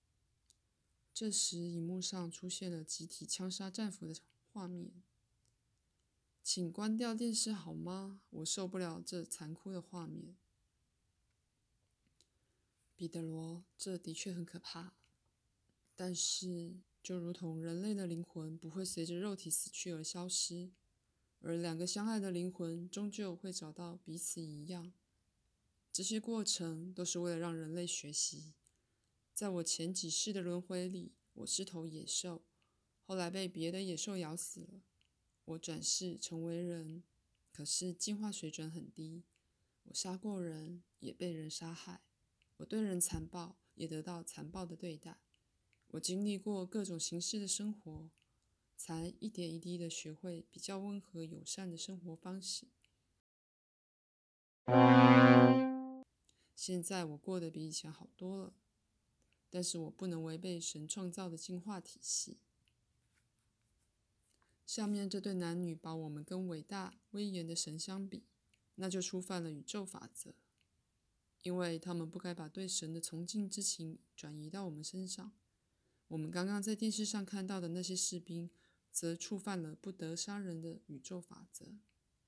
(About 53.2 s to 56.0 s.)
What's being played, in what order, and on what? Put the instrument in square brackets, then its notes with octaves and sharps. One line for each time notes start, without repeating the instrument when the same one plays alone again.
[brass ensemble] B2 [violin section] C4